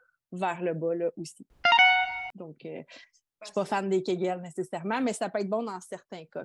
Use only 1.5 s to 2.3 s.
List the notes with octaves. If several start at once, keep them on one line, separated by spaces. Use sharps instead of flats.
F5
A#5
F#5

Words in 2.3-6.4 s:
Donc, euh, je suis pas fan des Kegel nécessairement, mais ça peut être bon dans certains cas